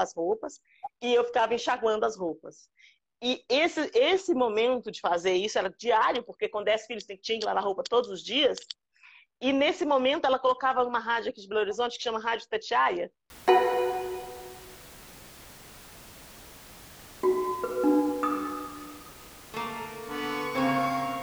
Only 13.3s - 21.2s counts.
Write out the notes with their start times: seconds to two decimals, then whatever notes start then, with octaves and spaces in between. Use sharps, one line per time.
13.48 F#4 B4
17.23 F#4
17.64 B4
17.84 D4
18.23 D#6
19.54 A3 A#3
20.08 D3 B3 C#6
20.55 C#3 A#3 C4 F5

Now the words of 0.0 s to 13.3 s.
as roupas, e eu ficava enxaguando as roupas. E esse, esse momento de fazer isso era diário, porque com 10 filhos tinha que lavar roupa todos os dias, e nesse momento ela colocava uma rádio aqui de Belo Horizonte que chama Rádio Tatiaia,